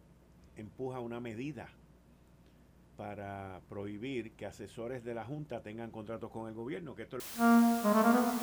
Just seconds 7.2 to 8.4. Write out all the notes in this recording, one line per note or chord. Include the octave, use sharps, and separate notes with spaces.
A#3
G#3
A3
A#3
B3